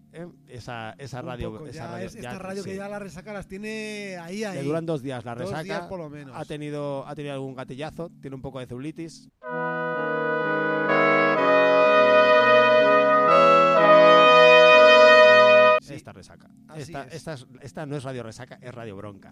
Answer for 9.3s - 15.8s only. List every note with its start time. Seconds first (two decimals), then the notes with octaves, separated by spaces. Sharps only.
9.43 E3 B3 B4 D#5
9.92 D#3 A#3 C#4
10.39 D#3 G#3 C#4
10.87 D#3 G#3 B3 C#5 E5
11.35 C#3 F#3 C#4 B4 D#5
11.83 B2 G#3 C#4
12.31 B2 A#3 C#4
12.79 C#3 G#3 B3
13.27 E3 G#3 B3 C#5 E5
13.75 E3 G#3 C#4 B4 D#5
14.24 E3 B3
14.71 B2 A#3 C#4
15.18 B2 G#3 B3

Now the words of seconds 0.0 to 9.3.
¿Eh? Esa, esa radio. poco, esa radio es- esta ya- radio que ya la resaca las tiene ahí, ahí. Le duran dos días la Dos resaca. días por lo menos. Ha tenido, ha tenido algún gatillazo, tiene un poco de celulitis.